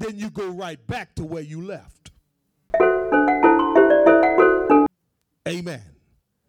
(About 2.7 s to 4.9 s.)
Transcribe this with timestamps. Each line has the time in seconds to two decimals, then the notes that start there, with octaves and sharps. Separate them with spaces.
2.74 E5
2.80 F#4 A4 C5 F#5
3.12 D4 A4 C5
3.28 F#5
3.43 E4 A4 C5 A5
3.59 C6
3.75 E4 G4 C5 E5
3.90 D5
4.06 E4 A4 C5 E5
4.23 F#5
4.38 F#4 A4 C5
4.70 D4 A4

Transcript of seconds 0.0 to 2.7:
then you go right back to where you left.